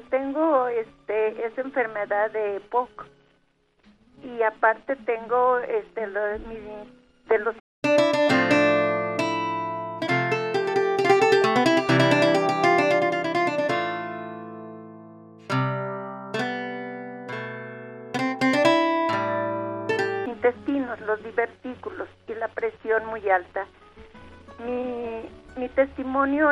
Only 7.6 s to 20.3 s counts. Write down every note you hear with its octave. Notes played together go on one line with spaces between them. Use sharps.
D4
E4
D4
A2 F3 A3 C4
D4
E4
E4
C3 F3 A3 F4
A4
G4
A4
G4
G4
F4
G4
A4
G4
A3
B3
E4
G4
C3 E3 G3 E4
E4
D4
E4
G4
G4
F4
D4
F4
F4
F4
E4
F4
D4
D4
A2 E3 A3 F4
C3 G3
A3
B3
B2 A3
B3
C4
C4
D4
E4
A2 G3
A4
G4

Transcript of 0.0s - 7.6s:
tengo este esa enfermedad de POC y aparte tengo este de los